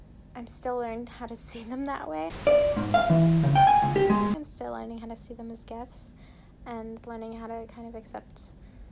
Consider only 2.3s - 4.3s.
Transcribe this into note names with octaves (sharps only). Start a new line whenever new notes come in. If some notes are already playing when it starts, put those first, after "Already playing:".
D5
G#2
F5
E3
C#3
G5
G#5
C#2
G4
G#3